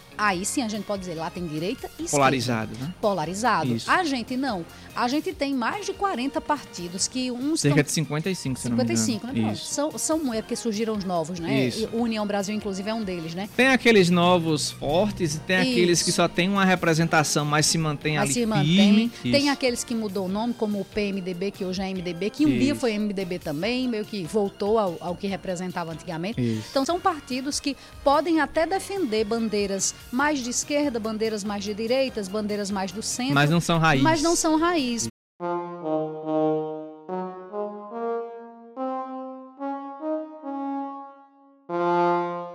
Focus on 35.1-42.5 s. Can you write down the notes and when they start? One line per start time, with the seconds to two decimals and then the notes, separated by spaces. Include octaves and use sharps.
35.41 F3
35.83 D#3
36.24 D#3
37.09 F#3
37.51 G#3
37.92 A#3
38.76 C4
39.60 C#4
40.01 D#4
40.44 C#4
41.70 F3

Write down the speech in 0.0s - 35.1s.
Aí sim a gente pode dizer, lá tem direita e Polarizado, esquerda. né? Polarizado. Isso. A gente não. A gente tem mais de 40 partidos que uns Cerca tão... de 55, se 55, não me engano. né? São, são é porque surgiram os novos, né? Isso. E União Brasil, inclusive, é um deles, né? Tem aqueles novos fortes e tem Isso. aqueles que só tem uma representação, mas se mantém mas ali se mantém. Tem aqueles que mudou o nome, como o PMDB, que hoje é MDB, que um Isso. dia foi MDB também, meio que voltou ao, ao que representava antigamente. Então são partidos que podem até defender bandeiras mais de esquerda, bandeiras mais de direitas, bandeiras mais do centro. Mas não são raiz. Mas não são raiz, Isso.